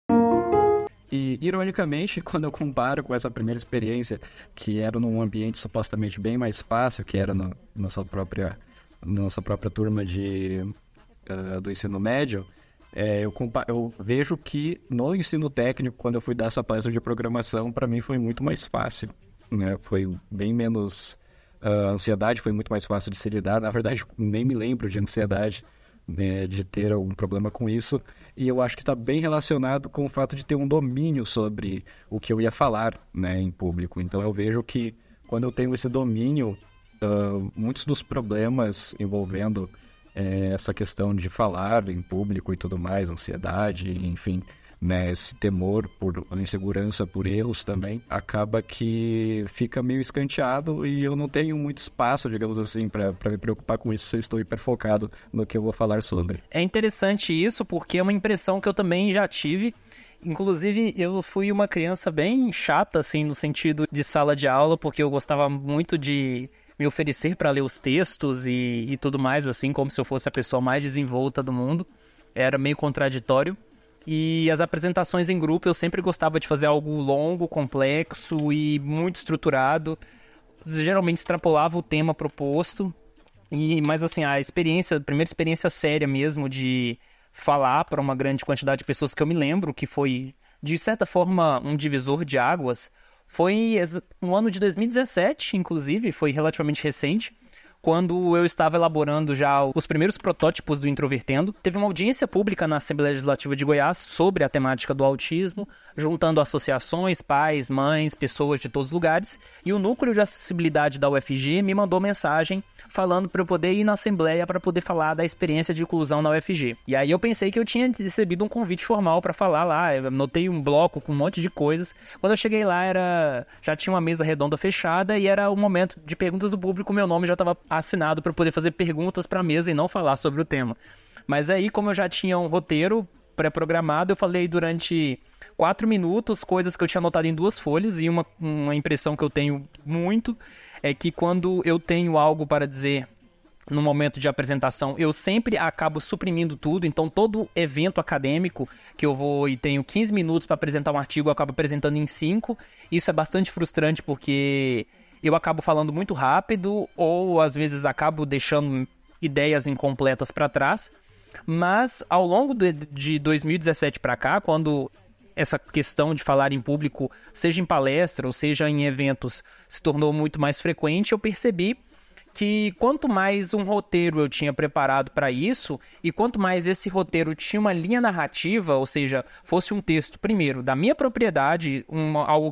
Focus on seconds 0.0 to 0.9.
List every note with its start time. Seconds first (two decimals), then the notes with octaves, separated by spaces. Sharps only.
0.09 A#3
0.31 F4
0.52 G#4